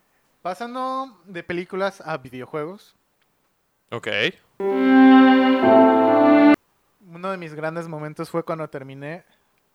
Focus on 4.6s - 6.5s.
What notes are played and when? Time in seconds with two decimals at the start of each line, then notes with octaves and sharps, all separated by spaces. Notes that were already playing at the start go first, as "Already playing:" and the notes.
Already playing: G3
4.73 C4
5.63 A2 A3 C4
6.08 D4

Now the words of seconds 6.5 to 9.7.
Uno de mis grandes momentos fue cuando terminé